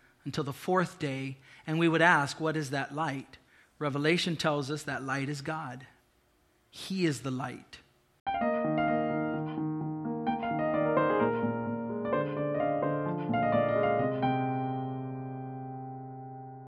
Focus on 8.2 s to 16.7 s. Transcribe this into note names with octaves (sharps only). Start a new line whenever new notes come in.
G5
F5
A#3 D#5
D#3
F5
A#3 D#5
D#3
D#3
D#3
D#3
A#3
A#3 G5
F5
D#3
D#5
D#3 D5
A#4
D#3 C5
G#4
A#2 A#4
A#2
A#2
G#3
D5
D3 C5
D3 D5
D#5
D3 F5
D3 C5
F3
A#2 F5
D#5
A#2 D5
D#5
G#3
F5
C3 D#5
C3 G5